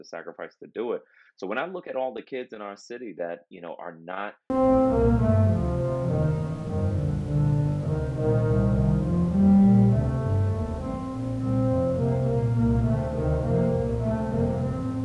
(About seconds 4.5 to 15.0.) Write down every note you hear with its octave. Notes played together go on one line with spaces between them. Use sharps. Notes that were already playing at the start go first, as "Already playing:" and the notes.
Already playing: C4
A1 A2
C2 A#2 A#3
G1 G2 A3
D2 C3 F3
D2 C3
F1 D#2 D#3
A1 A2
G1 F2 C3 D#3
C2 A#2 D3
C2 A#2 D3
G1 G2
D2 C3 D#3
C2 A#2 D#3
C2 A#2
C2 C3 D#3
F1 D#2 F3
F1 D#2 G3
A#1 A#2
D2 C3 A3
G1 G2
F1 D#2
A1 G2 C4
A#1 A#2
C2 A#2 C4
F1 F2 C3
C2 C3 A#3
C2 A#2 A#3
C2 A#2 A#3
D2 C3 A3
D2 C3 D#3
F1 F2 C3 A#3
C2 A#2
D2 C3 A3
G1 F2 C3 A#3
A1 A2 C4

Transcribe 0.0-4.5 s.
sacrifice to do it. So when i look at all the kids in our city that you know are not